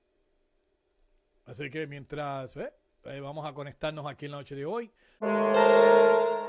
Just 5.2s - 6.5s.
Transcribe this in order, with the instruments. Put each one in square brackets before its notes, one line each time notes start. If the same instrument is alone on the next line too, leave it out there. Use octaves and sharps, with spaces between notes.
[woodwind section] D#2 G#3 [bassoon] A3
[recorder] A#4 [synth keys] C5 A5 A#5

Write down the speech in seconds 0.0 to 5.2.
Así que mientras. Eh, vamos a conectarnos aquí en la noche de hoy.